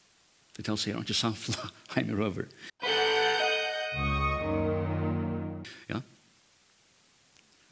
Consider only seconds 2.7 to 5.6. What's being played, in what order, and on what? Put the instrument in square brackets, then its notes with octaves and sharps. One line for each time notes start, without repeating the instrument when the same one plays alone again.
[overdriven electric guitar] A4 B4 [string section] F#5 G6
[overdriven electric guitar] D#5
[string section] C#2 C#6 D#6
F#2 A#2 D#3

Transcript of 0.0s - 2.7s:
Det tar sig ikke samfla heim i røver.